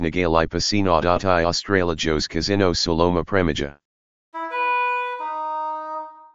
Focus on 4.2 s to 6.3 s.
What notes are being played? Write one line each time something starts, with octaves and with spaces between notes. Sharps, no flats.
E4
B4
D#4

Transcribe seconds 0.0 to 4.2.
Nagali Pasinodati Australajos Casino Soloma Premija.